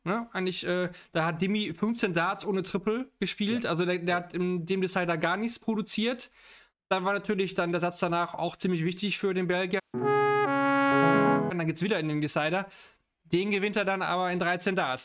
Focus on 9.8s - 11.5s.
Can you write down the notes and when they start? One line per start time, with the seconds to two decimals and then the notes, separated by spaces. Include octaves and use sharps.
9.94 B2
10.01 C#3 G#4
10.46 C#4
10.91 C#3
11.02 E3
11.14 G#3
11.25 B3